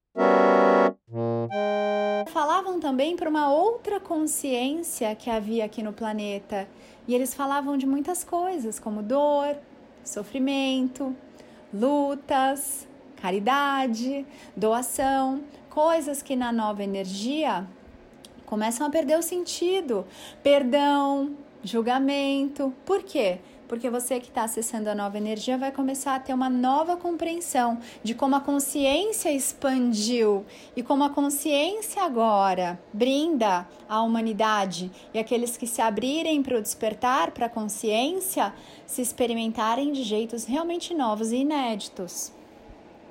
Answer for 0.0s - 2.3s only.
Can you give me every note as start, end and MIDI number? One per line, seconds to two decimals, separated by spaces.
0.18 0.87 55
0.18 0.87 59
0.18 0.87 61
0.18 0.87 66
0.18 0.87 70
0.18 0.87 76
1.10 1.44 46
1.51 2.21 56
1.51 2.21 79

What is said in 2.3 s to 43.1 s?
falavam também para uma outra consciência que havia aqui no planeta. E eles falavam de muitas coisas, como dor, sofrimento, lutas, caridade, doação, coisas que na nova energia começam a perder o sentido. Perdão, julgamento. Por quê? Porque você que está acessando a nova energia vai começar a ter uma nova compreensão de como a consciência expandiu e como a consciência agora brinda à humanidade e aqueles que se abrirem para o despertar, para a consciência, se experimentarem de jeitos realmente novos e inéditos.